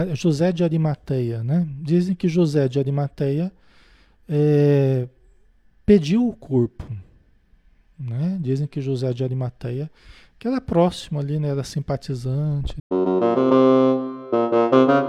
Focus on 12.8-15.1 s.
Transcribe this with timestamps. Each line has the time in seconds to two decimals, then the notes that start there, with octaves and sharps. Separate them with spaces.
12.91 F#2
13.05 F#2
13.21 A#2
13.36 C3
13.51 C3
14.32 A#2
14.52 A#2
14.72 C3
14.88 C#3